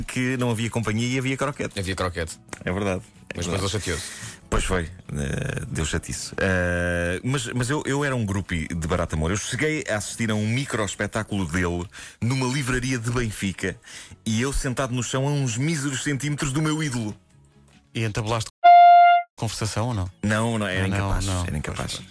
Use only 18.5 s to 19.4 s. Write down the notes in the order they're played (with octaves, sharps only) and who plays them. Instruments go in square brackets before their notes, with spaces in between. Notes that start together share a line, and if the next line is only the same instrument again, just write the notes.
[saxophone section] F5